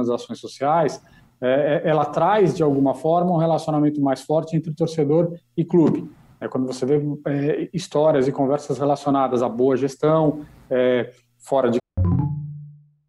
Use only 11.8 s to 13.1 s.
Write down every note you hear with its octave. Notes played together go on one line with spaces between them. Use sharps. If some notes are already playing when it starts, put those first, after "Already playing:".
F#2
F3
C3
D3